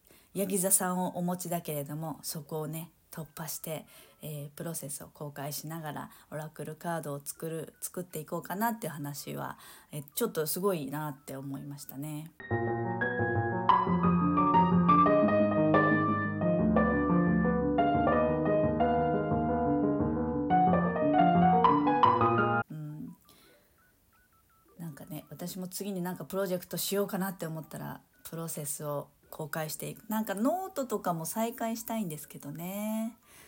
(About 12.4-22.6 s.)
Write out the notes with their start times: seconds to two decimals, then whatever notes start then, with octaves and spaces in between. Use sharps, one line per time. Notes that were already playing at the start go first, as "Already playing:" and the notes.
Already playing: A#6
12.51 A#2
12.67 A#2
12.85 F#3
13.01 B3 G#6
13.19 A#2
13.35 A#2
13.52 F#3
13.69 F#3 B5
13.87 F2
14.03 F2 D#6
14.21 D3
14.37 F#3 D6
14.54 F2 A#5
14.72 F2
14.88 D3 D6
15.06 G#3 D#5
15.22 G#2
15.28 D#5
15.40 G#2
15.51 D#5
15.57 D#3
15.74 G#3 D5
15.91 G#2
16.08 G#2
16.25 D#3
16.41 F3 D#5
16.59 D2
16.75 B3 D5
16.92 D3
17.09 F3
17.27 D2
17.44 B3
17.61 D3
17.78 G#3 F5
17.94 D#2
18.07 D5
18.12 B3 D#5
18.28 D#3
18.45 G#3 D#5
18.63 D#2
18.80 B3 F5
18.97 D#3
19.13 G#3
19.31 D#2
19.49 B3
19.65 D3
19.83 G#3
20.00 D#2
20.16 B3
20.33 D3
20.50 F3 F#5
20.67 F2
20.73 D5
20.85 A#3
20.96 D#5
21.02 D3
21.13 F#5
21.18 F3 F5
21.35 F2
21.42 F#5
21.53 A#3
21.64 D3 B5
21.86 B3 G#5
22.03 A#2 B5
22.20 A#2 D#6
22.38 G#3 F6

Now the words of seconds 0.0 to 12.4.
ヤギ座さんをお持ちだけれどもそこをね突破して、えープロセスを公開しながらオラクルカードを作る作っていこうかなっていう話は、えーちょっとすごいなって思いましたね。